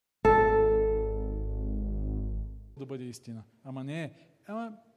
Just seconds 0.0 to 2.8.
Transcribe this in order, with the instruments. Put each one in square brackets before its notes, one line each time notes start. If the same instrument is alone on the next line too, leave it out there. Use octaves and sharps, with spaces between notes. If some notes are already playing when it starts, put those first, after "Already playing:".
[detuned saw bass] G#1 [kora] A4